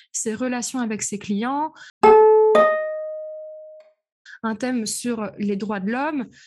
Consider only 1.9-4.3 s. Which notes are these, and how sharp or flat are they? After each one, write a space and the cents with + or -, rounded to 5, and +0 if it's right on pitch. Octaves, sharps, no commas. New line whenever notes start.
A4 -25
D#5 -5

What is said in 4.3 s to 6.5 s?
un thème sur les droits de l'homme